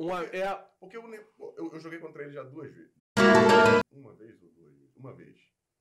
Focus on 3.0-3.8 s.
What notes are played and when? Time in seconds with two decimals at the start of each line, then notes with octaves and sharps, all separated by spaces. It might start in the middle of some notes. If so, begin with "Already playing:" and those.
3.17 A#3 E4 F#4
3.35 A4
3.49 A#3 D#4 E5
3.65 B4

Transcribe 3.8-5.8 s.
Uma vez ou duas vezes? Uma vez.